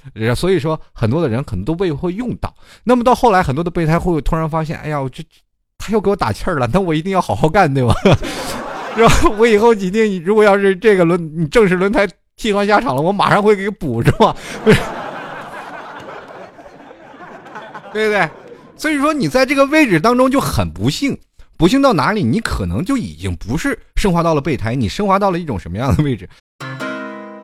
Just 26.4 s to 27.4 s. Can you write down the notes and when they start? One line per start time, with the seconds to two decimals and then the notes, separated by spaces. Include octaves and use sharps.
26.60 C3 D#3 C4
26.80 G#3 C4 E4 A#4 B4 D#5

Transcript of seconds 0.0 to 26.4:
所以说很多的人可能都未会用到，那么到后来很多的备胎会突然发现，哎呀，我这。他又给我打气儿了，那我一定要好好干，对吧？是吧？我以后一定，如果要是这个轮你正式轮胎替换下场了，我马上会给补，是吧？对不对？所以说你在这个位置当中就很不幸，不幸到哪里？你可能就已经不是升华到了备胎，你升华到了一种什么样的位置？